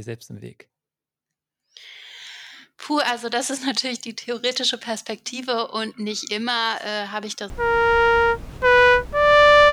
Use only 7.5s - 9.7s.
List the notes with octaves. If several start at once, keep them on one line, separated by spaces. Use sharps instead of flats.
A#4
B4
D5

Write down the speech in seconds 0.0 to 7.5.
selbst im Weg? Puh, also das ist natürlich die theoretische Perspektive und nicht immer äh, habe ich da